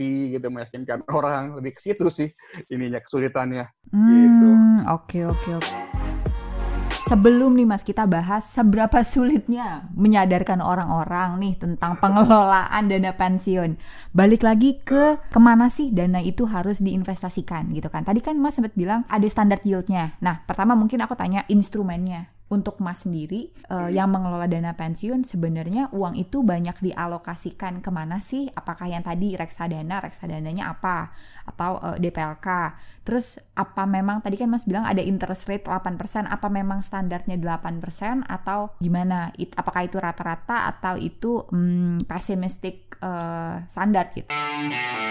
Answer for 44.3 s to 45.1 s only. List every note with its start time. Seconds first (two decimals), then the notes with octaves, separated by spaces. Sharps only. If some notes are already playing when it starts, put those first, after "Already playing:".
Already playing: D3
44.70 B2
44.94 A2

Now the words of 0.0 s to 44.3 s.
gitu meyakinkan orang lebih ke situ sih ininya kesulitannya hmm, gitu. Oke oke oke. Sebelum nih Mas kita bahas seberapa sulitnya menyadarkan orang-orang nih tentang pengelolaan dana pensiun. Balik lagi ke ke mana sih dana itu harus diinvestasikan gitu kan. Tadi kan Mas sempat bilang ada standar yieldnya. Nah pertama mungkin aku tanya instrumennya untuk Mas sendiri uh, yang mengelola dana pensiun sebenarnya uang itu banyak dialokasikan ke mana sih? Apakah yang tadi reksadana, reksadananya apa? Atau uh, eh, DPLK? Terus apa memang tadi kan Mas bilang ada interest rate 8%, apa memang standarnya 8% atau gimana? It, apakah itu rata-rata atau itu um, pessimistic uh, standar gitu?